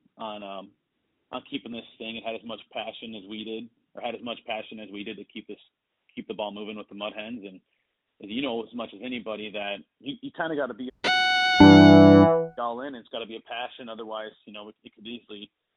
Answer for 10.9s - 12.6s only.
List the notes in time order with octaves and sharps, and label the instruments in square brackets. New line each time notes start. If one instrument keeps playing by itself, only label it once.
[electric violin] F#5
[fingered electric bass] G2 [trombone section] E3 [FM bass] D4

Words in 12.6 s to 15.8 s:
all in. It's got to be a passion. Otherwise, you know, it, it could easily